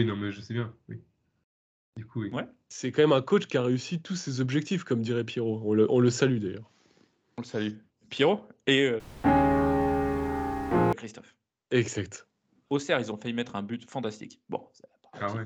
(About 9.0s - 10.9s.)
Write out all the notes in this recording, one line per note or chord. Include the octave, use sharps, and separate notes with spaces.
D#2 C#3 G#3 C#4 G#4
A#2 F3 G#3 C4